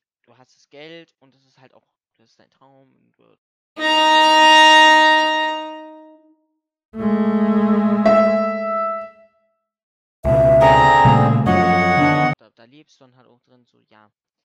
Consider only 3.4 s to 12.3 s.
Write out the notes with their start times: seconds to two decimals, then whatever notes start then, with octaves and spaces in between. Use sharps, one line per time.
3.78 D#4 A#5
6.96 G#3 A3
8.06 E5
10.25 C#2 B2 E5
10.61 D3 C4 G#4 A#5
11.05 A#2 C#3 G3 A3
11.46 F#2 F3 C#5 D#5 F#5
11.97 D3 D#3 B3 D4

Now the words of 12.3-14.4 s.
da, da lebst du dann halt auch drin, so, ja.